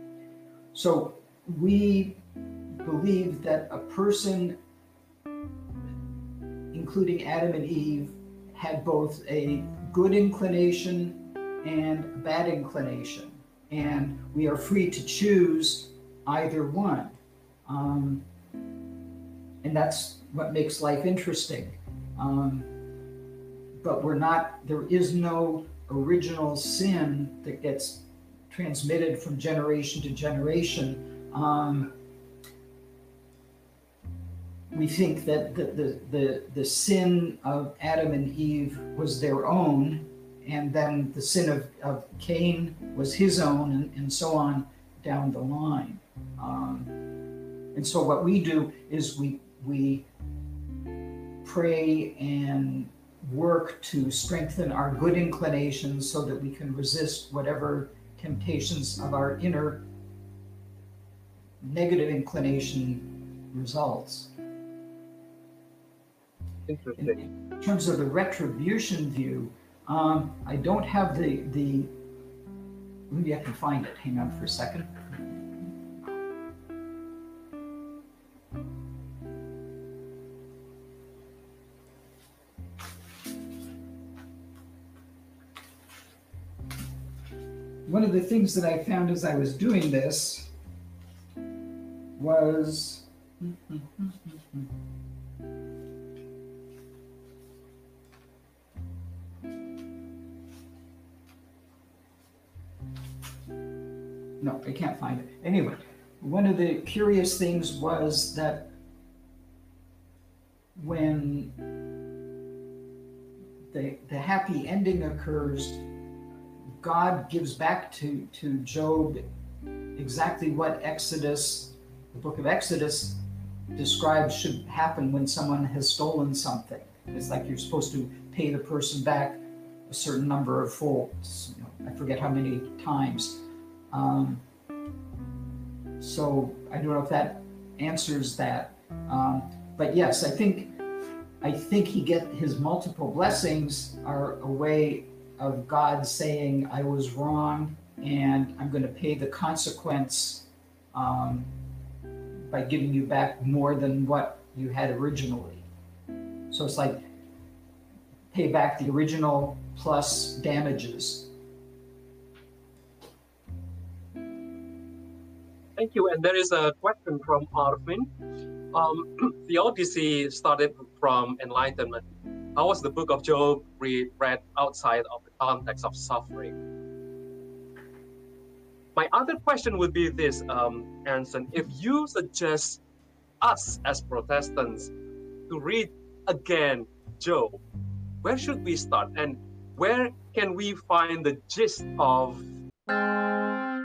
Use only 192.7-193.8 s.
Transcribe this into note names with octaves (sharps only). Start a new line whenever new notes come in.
G#3 C4 F6 G6 A6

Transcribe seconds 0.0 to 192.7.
so we believe that a person, including Adam and Eve, had both a good inclination and a bad inclination. And we are free to choose either one. Um, and that's what makes life interesting. Um, but we're not, there is no original sin that gets transmitted from generation to generation. Um, we think that the, the, the, the sin of Adam and Eve was their own, and then the sin of, of Cain was his own, and, and so on down the line. Um, and so what we do is we we pray and work to strengthen our good inclinations so that we can resist whatever temptations of our inner negative inclination results. Interesting. In terms of the retribution view, um, I don't have the the. Maybe I can find it. Hang on for a second. one of the things that I found as I was doing this was no, I can't find it. Anyway, one of the curious things was that when the, the happy ending occurs, God gives back to, to Job exactly what Exodus, the book of Exodus, describes should happen when someone has stolen something. It's like you're supposed to pay the person back a certain number of folds. You know, I forget how many times. Um, so I don't know if that answers that. Um, but yes, I think I think he get his multiple blessings are a way of God saying, I was wrong and I'm going to pay the consequence um, by giving you back more than what you had originally. So it's like pay back the original plus damages. Thank you. And there is a question from Arvin. Um, theodicy started from enlightenment how was the book of Job read, read outside of the context of suffering? My other question would be this, um, Aaronson, if you suggest us as Protestants to read again Job, where should we start and where can we find the gist of